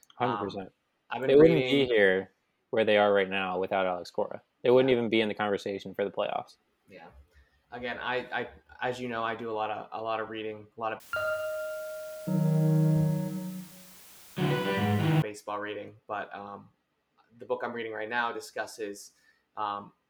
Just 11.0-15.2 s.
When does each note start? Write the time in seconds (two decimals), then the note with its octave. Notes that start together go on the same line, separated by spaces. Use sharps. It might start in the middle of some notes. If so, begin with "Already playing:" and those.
11.13 D#5 F6
12.28 D#3 F#3
14.38 D3 F#3
14.50 B4
14.65 G3
14.77 G#2
14.99 D#3 E3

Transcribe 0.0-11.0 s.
100%. I've been they wouldn't be here where they are right now without Alex Cora. They wouldn't even be in the conversation for the playoffs. Yeah. Again, I, I, as you know, I do a lot of a lot of reading, a lot of